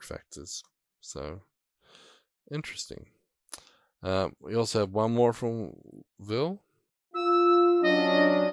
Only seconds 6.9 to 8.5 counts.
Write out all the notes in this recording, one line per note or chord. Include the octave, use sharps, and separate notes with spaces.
F4 E6
F#3 C#4 D4 D#5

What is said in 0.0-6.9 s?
factors. So interesting. Um, we also have one more from Wil,